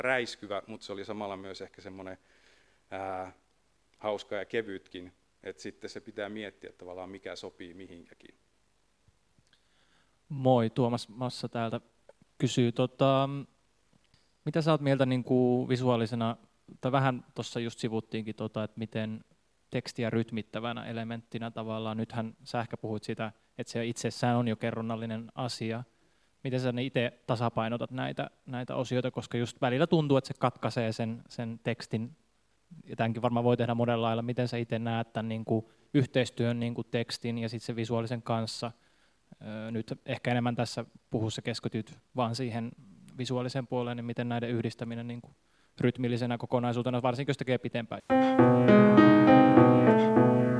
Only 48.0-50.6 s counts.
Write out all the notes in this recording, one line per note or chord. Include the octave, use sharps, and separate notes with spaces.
C4
B2
G#3
D#4
C4
B2
A3
B2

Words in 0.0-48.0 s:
räiskyvä, mutta se oli samalla myös ehkä semmoinen ää, hauska ja kevytkin, että sitten se pitää miettiä tavallaan mikä sopii mihinkäkin. Moi, Tuomas Massa täältä kysyy, tota, mitä sä oot mieltä niin kuin visuaalisena, tai vähän tuossa just sivuttiinkin, tota, että miten tekstiä rytmittävänä elementtinä tavallaan. Nythän sä ehkä puhuit siitä, että se itsessään on jo kerronnallinen asia. Miten sä itse tasapainotat näitä, näitä osioita, koska just välillä tuntuu, että se katkaisee sen, sen tekstin, ja tämänkin varmaan voi tehdä monella lailla. Miten sä itse näet tämän niin kuin yhteistyön niin kuin tekstin ja sitten sen visuaalisen kanssa? Nyt ehkä enemmän tässä puhussa keskityt vaan siihen visuaaliseen puoleen, niin miten näiden yhdistäminen niin kuin rytmillisenä kokonaisuutena, varsinkin jos tekee pitempää